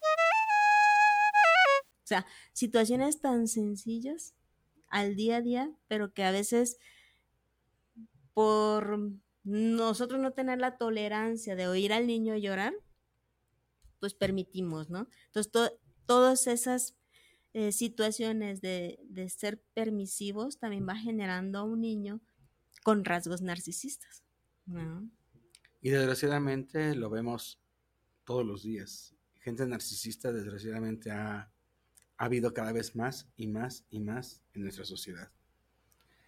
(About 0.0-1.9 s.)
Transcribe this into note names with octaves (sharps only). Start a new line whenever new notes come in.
D#5
E5
A5
A5
G#5
G#5
E5
F#5
C#5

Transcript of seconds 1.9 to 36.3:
sea, situaciones tan sencillas al día a día, pero que a veces por nosotros no tener la tolerancia de oír al niño llorar, pues permitimos, ¿no? Entonces, to- todas esas eh, situaciones de, de ser permisivos también va generando a un niño con rasgos narcisistas. Y desgraciadamente lo vemos todos los días. Gente narcisista, desgraciadamente, ha, ha habido cada vez más y más y más en nuestra sociedad.